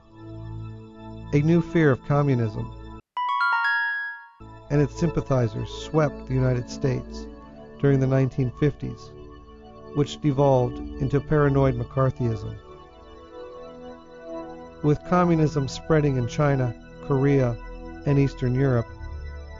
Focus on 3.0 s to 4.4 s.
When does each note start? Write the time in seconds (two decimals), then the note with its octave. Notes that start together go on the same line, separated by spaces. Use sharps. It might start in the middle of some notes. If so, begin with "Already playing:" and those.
3.17 B5
3.29 C#6
3.41 F6
3.53 A#5
3.64 G#6